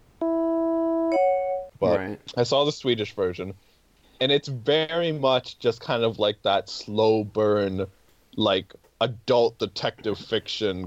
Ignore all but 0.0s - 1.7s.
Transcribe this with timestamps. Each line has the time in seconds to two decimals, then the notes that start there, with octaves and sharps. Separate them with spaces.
0.21 E4
1.12 C#5 F#5